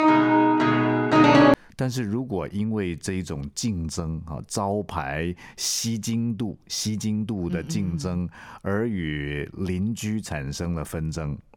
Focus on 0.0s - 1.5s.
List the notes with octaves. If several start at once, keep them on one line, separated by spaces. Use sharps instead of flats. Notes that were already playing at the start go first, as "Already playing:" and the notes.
Already playing: D#4
B2 G#3
B2 G#3
B2 G#3 D#4
D4
C#4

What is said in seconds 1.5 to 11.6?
但是如果因为这一种竞争啊，招牌吸睛度、吸睛度的竞争，而与邻居产生了纷争，